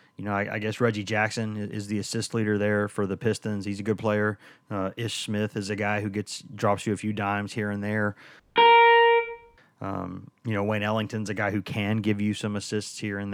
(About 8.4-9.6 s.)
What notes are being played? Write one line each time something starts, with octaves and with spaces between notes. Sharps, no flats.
A#4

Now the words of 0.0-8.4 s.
You know, I, I guess Reggie Jackson is the assist leader there for the Pistons. He's a good player. Uh, Ish Smith is a guy who gets drops you a few dimes here and there.